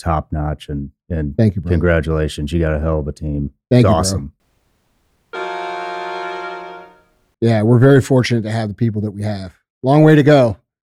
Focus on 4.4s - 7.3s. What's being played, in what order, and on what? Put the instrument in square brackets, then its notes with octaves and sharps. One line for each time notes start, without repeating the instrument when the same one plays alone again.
[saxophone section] F3 F#3 D#4 F4 F#4 A#4